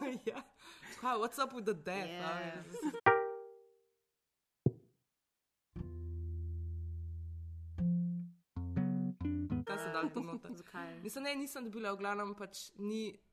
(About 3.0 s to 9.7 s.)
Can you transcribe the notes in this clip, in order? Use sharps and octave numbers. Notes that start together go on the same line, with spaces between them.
G4 A#4
E2 F4
F3
F2
C#3 F#3 B3
F2 D4
D#2 G#2 B3